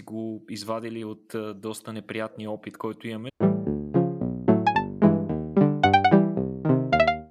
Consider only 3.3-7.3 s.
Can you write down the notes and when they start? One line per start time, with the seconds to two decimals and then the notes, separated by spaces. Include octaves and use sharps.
3.40 A2 E3 G3
3.67 D2
3.94 C#3 F3
4.21 B1
4.48 A2 F#3 A3
4.67 G#5
4.75 G1 A5
5.02 G2 E3 G#3
5.29 D#2
5.57 D3 G3
5.83 G2 F#5
5.93 G5
6.04 F#5
6.11 E3 G3
6.37 C2
6.65 C3 D#3
6.92 D#2 F5
7.00 E5
7.07 F5